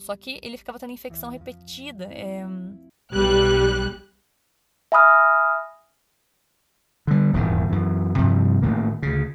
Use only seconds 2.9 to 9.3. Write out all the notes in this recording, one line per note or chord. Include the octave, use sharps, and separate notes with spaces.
B1 G3 F#6
E5 G#5 B5 D#6 F6
D3 G3
D#1 E2 G#2 D#3
F#2 E3
G2 C3 F3 G3
G#1 A2 D#3 A#3
D2 C#3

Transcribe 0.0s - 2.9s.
Só que ele ficava tendo infecção repetida. É